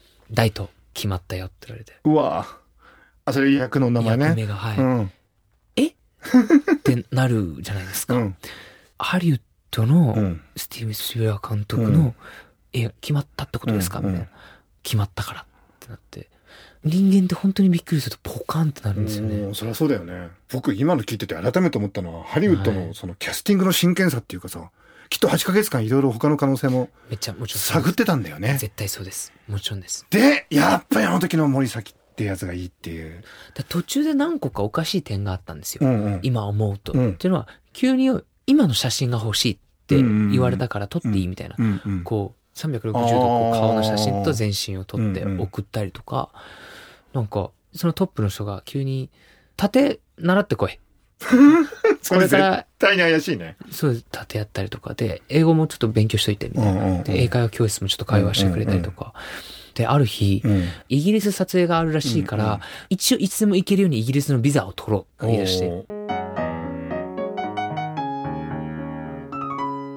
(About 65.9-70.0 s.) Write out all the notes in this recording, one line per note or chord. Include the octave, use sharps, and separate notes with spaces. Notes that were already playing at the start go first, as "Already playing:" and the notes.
Already playing: G#3
F#2 F#5
E2 D#5
C#4
F#3 D#5
G#3 C#5
F#5
G#2
F#5
D#3
F#5
C#3 G#5
D#2
D#2
C#4
C#3
C#3 E6
D#6
C#6
C#3 B5